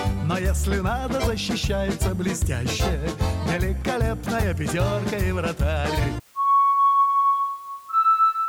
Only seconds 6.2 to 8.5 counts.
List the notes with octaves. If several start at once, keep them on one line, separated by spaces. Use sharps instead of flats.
C#6
E6